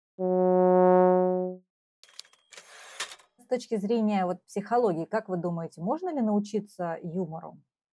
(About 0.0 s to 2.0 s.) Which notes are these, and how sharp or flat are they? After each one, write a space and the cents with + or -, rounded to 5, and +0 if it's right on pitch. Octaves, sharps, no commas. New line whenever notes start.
F#3 -20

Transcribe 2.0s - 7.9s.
точки зрения вот психологии, как вы думаете, можно ли научиться юмору?